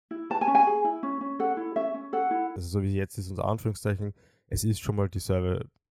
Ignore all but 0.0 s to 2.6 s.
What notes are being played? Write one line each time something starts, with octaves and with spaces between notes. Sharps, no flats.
E4
B4 A5
G#5
C#4
G#5
G#4
E4
C#4
C#4
A4 F#5
E4
C#4 E5
C#4
A4 F#5
E4